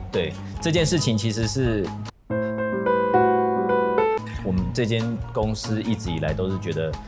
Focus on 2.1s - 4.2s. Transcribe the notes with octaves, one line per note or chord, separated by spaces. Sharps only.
A2 C5
C5
G3
B4
A2 F#4
G3
B4
A4